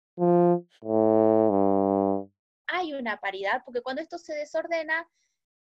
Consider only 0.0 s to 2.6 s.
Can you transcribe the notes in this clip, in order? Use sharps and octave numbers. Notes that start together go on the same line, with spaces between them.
F3
A2
G2